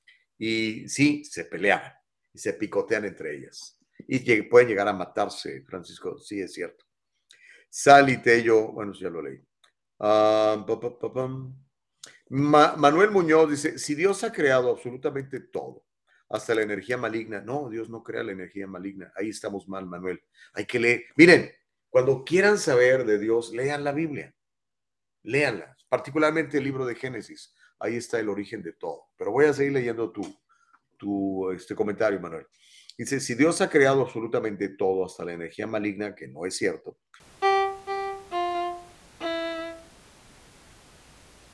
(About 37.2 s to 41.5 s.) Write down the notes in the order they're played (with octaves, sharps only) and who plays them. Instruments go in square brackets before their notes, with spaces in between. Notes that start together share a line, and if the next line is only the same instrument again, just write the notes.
[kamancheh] G4
G4
F4
E4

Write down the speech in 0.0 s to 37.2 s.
Y sí, se peleaban y se picotean entre ellas. Y pueden llegar a matarse, Francisco, sí es cierto. Sally Tello, bueno, ya lo leí. Manuel Muñoz dice, si Dios ha creado absolutamente todo, hasta la energía maligna, no, Dios no crea la energía maligna. Ahí estamos mal, Manuel. Hay que leer. Miren, cuando quieran saber de Dios, lean la Biblia. Léanla, particularmente el libro de Génesis. Ahí está el origen de todo. Pero voy a seguir leyendo tu, tu este comentario, Manuel. Dice, si Dios ha creado absolutamente todo, hasta la energía maligna, que no es cierto,